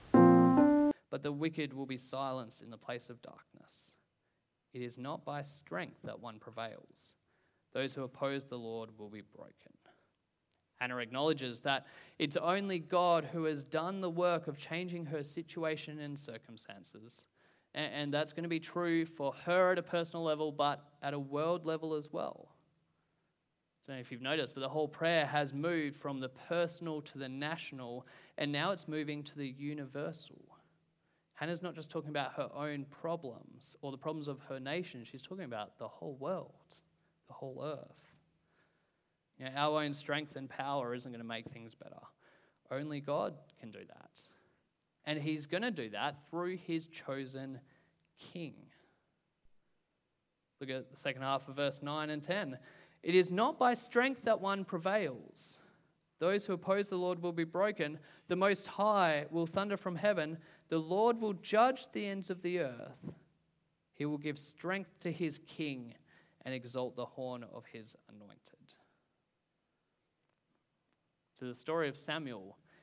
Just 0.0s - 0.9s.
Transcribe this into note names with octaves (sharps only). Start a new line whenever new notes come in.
A#2 F3 C4
D4